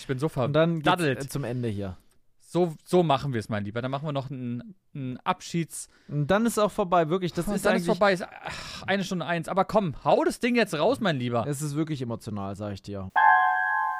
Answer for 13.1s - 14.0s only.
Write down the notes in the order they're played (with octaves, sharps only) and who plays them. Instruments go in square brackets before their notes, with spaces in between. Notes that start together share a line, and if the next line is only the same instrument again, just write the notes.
[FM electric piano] F#5 G#5 A5 C6 G6 G#6